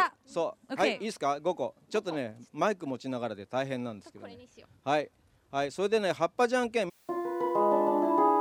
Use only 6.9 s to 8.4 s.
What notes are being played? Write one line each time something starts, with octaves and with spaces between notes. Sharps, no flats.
F4
B4
B4
G#3
D4
D4
E4
G#4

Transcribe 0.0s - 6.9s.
はい、そう、はいいいですか？5個。ちょっとねマイク持ちながらで大変なんですけど、ね、にしよはい。はいそれでね葉っぱじゃんけん。